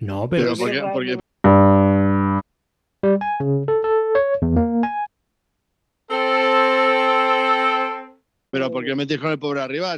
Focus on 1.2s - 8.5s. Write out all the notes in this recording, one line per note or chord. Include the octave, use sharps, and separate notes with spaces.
G2
G3
G#5
C#3
A4
A4
C#5
E2
A#3
G#5
C4 A4